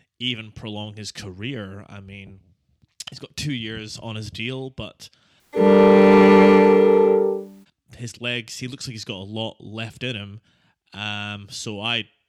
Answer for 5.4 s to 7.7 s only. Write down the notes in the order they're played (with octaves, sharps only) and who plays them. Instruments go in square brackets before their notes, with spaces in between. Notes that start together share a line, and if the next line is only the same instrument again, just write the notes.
[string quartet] G3 D4 [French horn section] G4 A4 A#4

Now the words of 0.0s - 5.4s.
even prolong his career. I mean, he's got two years on his deal, but